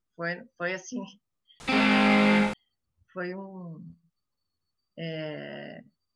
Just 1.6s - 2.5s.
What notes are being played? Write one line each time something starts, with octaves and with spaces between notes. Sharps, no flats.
G#3 C4